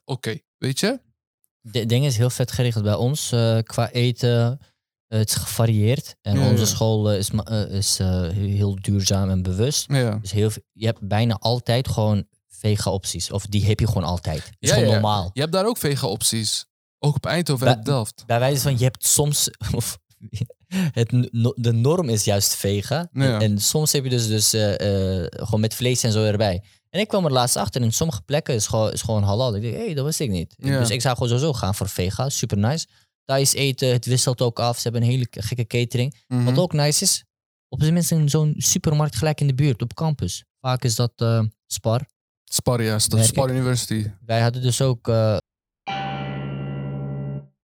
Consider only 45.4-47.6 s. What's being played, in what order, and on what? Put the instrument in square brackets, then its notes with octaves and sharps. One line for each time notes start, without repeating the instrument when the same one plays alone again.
[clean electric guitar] C#2 G3 G5